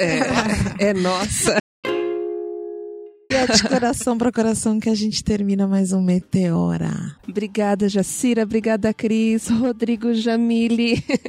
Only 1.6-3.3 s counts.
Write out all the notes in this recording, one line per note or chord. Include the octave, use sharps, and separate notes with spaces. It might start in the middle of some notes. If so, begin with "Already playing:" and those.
F4 G#4 C5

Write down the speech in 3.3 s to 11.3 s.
E é de coração para coração que a gente termina mais um Meteora. Obrigada, Jacira. Obrigada, Cris. Rodrigo Jamile.